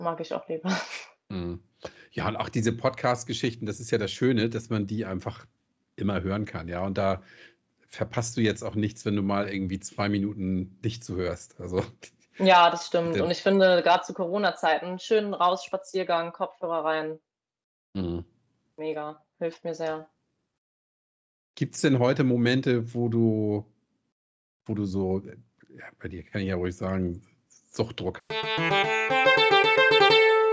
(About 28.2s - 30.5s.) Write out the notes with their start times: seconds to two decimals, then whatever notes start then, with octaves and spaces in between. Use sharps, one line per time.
28.30 A3
28.43 A3
28.57 E3
28.71 G3
28.84 A3
29.10 C4
29.26 C5
29.37 A4
29.51 G4
29.64 A4
29.77 C5
29.91 A4
30.00 G4
30.10 A4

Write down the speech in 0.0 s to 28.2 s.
mag ich auch lieber. Hm. Ja, und auch diese Podcast-Geschichten, das ist ja das Schöne, dass man die einfach immer hören kann, ja. Und da verpasst du jetzt auch nichts, wenn du mal irgendwie zwei Minuten nicht zuhörst. Also ja, das stimmt. Und ich finde, gerade zu Corona-Zeiten, schönen Rausspaziergang, Kopfhörer rein. Mhm. Mega. Hilft mir sehr. Gibt es denn heute Momente, wo du, wo du so, ja, bei dir kann ich ja ruhig sagen, Suchtdruck